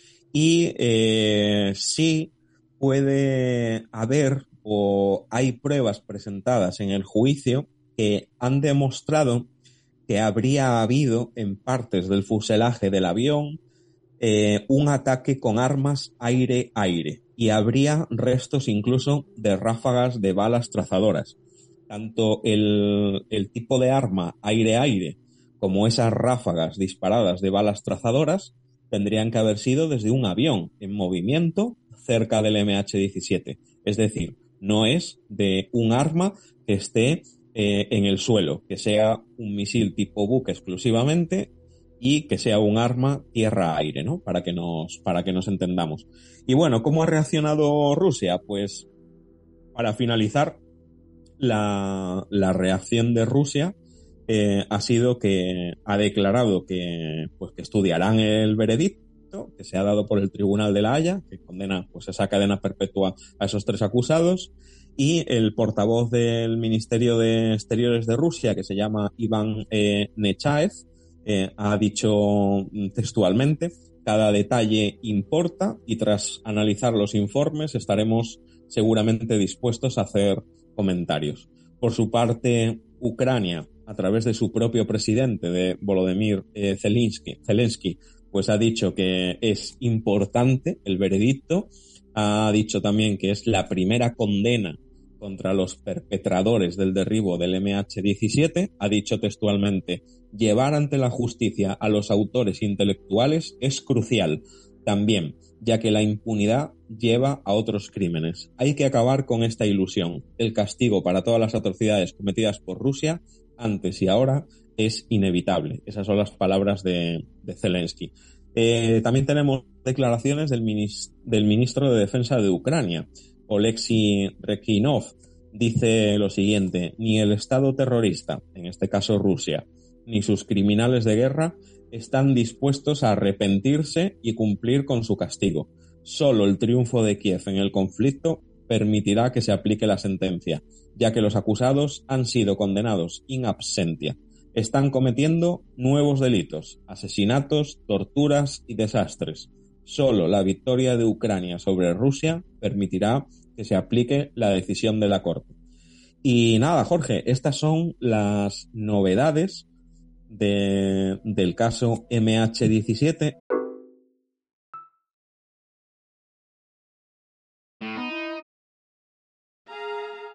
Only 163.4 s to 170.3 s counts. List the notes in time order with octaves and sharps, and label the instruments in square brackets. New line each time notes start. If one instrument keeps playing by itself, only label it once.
[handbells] C4 D#4 F#4 G4 A4 B4
E6
[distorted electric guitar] A2
[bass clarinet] B3 [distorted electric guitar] D#4
[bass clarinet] E4
[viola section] G#4 F5 A#5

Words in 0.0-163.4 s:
Y sí puede haber o hay pruebas presentadas en el juicio que han demostrado que habría habido en partes del fuselaje del avión eh, un ataque con armas aire-aire y habría restos incluso de ráfagas de balas trazadoras. Tanto el, el tipo de arma aire-aire como esas ráfagas disparadas de balas trazadoras tendrían que haber sido desde un avión en movimiento cerca del MH17. Es decir, no es de un arma que esté eh, en el suelo, que sea un misil tipo buque exclusivamente y que sea un arma tierra-aire, ¿no? Para que nos, para que nos entendamos. Y bueno, ¿cómo ha reaccionado Rusia? Pues, para finalizar, la, la reacción de Rusia eh, ha sido que ha declarado que, pues, que estudiarán el veredicto que se ha dado por el Tribunal de la Haya, que condena pues, esa cadena perpetua a esos tres acusados, y el portavoz del Ministerio de Exteriores de Rusia, que se llama Iván eh, Nechaev, eh, ha dicho textualmente, cada detalle importa y tras analizar los informes estaremos seguramente dispuestos a hacer comentarios. Por su parte, Ucrania, a través de su propio presidente, de Volodymyr eh, Zelensky, Zelensky, pues ha dicho que es importante el veredicto, ha dicho también que es la primera condena contra los perpetradores del derribo del MH17, ha dicho textualmente, llevar ante la justicia a los autores intelectuales es crucial también, ya que la impunidad lleva a otros crímenes. Hay que acabar con esta ilusión. El castigo para todas las atrocidades cometidas por Rusia, antes y ahora, es inevitable. Esas son las palabras de, Zelensky. Eh, también tenemos declaraciones del, del ministro de Defensa de Ucrania, Oleksiy Rekinov, dice lo siguiente, ni el Estado terrorista, en este caso Rusia, ni sus criminales de guerra están dispuestos a arrepentirse y cumplir con su castigo. Solo el triunfo de Kiev en el conflicto permitirá que se aplique la sentencia, ya que los acusados han sido condenados in absentia. Están cometiendo nuevos delitos, asesinatos, torturas y desastres. Solo la victoria de Ucrania sobre Rusia permitirá que se aplique la decisión de la Corte. Y nada, Jorge, estas son las novedades de, del caso MH17.